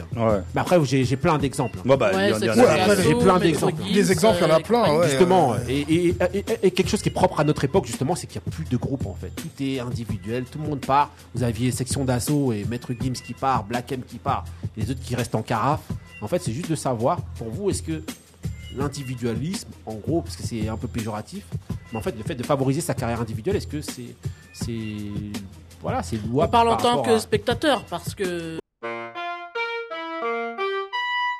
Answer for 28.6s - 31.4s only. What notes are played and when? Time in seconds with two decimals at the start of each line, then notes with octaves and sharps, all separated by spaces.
28.83 A#2
29.16 F4
29.56 A#4
29.91 E4
30.22 A#3
30.58 G4
30.93 B5